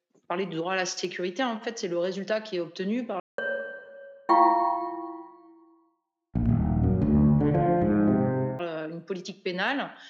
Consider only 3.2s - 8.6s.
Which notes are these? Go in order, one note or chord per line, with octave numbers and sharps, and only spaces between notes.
C#5
E4 F4 F5 G5 C#6
A#1
D#1
F#2
D2
D3
F3
G#2
C3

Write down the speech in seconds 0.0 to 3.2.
parler du droit à la sécurité, en fait, c'est le résultat qui est obtenu par